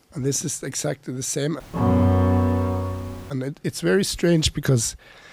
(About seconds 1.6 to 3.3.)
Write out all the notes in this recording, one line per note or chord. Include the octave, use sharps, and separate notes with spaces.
F#2 B3